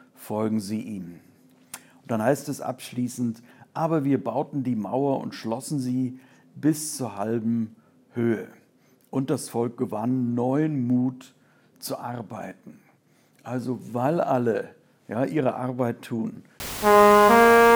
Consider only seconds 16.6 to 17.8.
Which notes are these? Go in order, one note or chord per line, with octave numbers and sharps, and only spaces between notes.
G#3
A#3